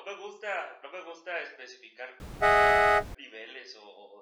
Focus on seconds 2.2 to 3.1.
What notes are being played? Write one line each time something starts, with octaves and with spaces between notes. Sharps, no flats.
G#4 D#5 E5 F#5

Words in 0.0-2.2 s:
me gusta, no me gusta especificar